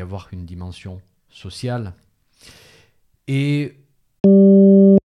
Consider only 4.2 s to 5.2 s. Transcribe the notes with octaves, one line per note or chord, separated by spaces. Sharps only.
G3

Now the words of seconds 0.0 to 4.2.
avoir une dimension sociale. Et